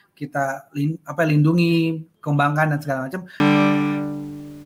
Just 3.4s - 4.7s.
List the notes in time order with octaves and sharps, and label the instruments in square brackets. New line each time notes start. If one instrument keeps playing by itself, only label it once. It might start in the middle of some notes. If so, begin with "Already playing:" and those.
Already playing: [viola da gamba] D3 G3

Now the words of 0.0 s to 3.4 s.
kita lin, apa lindungi, kembangkan dan segala macam.